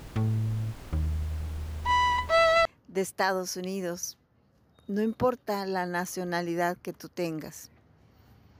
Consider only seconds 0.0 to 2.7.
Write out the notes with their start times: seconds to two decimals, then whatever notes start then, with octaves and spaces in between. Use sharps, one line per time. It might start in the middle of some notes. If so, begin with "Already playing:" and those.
0.16 A2
0.93 D#2
1.86 B5
2.30 E5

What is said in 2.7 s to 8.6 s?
de Estados Unidos, no importa la nacionalidad que tú tengas.